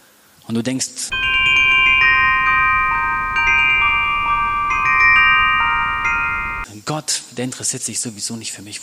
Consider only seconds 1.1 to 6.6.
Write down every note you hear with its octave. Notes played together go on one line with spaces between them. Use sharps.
C6 G6 D#7 G7
D7 F7
D7 F7
D#7 G7
C6 G6 D7 F7
D7 F7
C7 D#7
C6 D#6 G6 A#6 D7
C6 D#6 G6 A#6 D7
A#5 D#6 G6
A#5 D#6 G6 D7 F7
C7 D#7
D7 F7
D7 F7
A#5 D6 G6
A#5 D6 G6
C6 D#6 G6 C7 D#7
A#6 D7
A#6 D7
C6 D#6 G6 D7 F7
A#5 F6
A#5 F6 C7 D#7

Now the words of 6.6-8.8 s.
Gott, der interessiert sich sowieso nicht für mich.